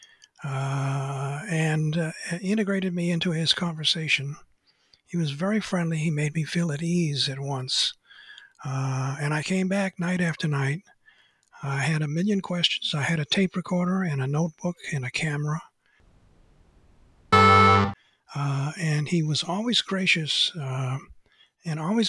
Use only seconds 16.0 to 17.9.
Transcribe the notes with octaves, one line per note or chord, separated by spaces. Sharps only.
G2 A4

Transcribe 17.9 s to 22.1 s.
Uh, and he was always gracious uh, and always